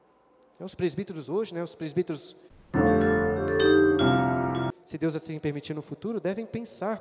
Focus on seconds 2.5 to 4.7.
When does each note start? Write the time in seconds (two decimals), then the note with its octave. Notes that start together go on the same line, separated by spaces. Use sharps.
2.74 G1 F2 D3 F3 A3 A4
2.87 G4
3.01 F4 A4
3.37 G4
3.48 A4
3.60 D#4 G4
3.99 C2 C3 F3 C4 F4
4.55 F4